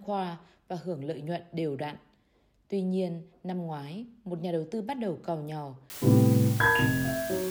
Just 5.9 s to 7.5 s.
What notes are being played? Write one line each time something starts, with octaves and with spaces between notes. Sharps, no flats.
A2 C3 G3 B3
A#4 A5 B5 G6 G#6
F1 F7
E5
F#3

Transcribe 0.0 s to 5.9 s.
Khoa và hưởng lợi nhuận đều đặn. Tuy nhiên, năm ngoái, một nhà đầu tư bắt đầu cầu nhò,